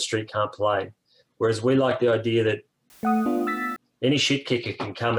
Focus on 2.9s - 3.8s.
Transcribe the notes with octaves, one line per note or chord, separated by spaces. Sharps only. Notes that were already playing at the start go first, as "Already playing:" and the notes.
A3 F#5 D#6
B3 D4 F4
E6 A6 B6